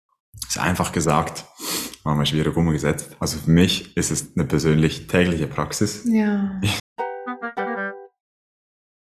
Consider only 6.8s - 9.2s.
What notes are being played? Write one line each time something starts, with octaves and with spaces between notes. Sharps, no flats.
G4 B4 F#5 A#5
B3
A#3
G3 G4 B4 F#5 B5
A#3
G3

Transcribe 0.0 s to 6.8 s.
Ist einfach gesagt, manchmal schwierig umgesetzt. Also für mich ist es eine persönlich tägliche Praxis. Ja.